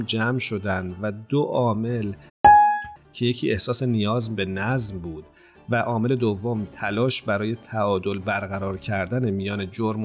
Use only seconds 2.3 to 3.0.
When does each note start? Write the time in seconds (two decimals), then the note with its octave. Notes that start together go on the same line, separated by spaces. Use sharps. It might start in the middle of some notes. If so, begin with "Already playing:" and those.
2.44 G#5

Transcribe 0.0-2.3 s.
جمع شدن و دو عامل